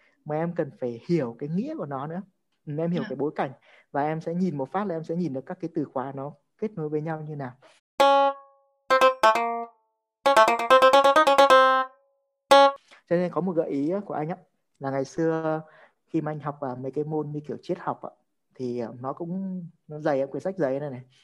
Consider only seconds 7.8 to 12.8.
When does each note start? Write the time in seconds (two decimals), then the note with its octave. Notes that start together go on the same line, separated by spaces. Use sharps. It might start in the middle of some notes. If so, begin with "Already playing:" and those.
8.00 C#4
8.90 C4
9.01 C4
9.23 A3
9.35 A#3
10.26 C#4
10.37 A3
10.48 A#3
10.59 A#3
10.70 C4
10.82 C4
10.93 C#4
11.04 C#4
11.16 D#4
11.27 C#4
11.38 C#4
11.50 C4
12.51 C#4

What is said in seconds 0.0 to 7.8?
mà em cần phải hiểu cái nghĩa của nó nữa em hiểu. Dạ. cái bối cảnh và em sẽ nhìn một phát là em sẽ nhìn được các cái từ khóa nó kết nối với nhau như nào.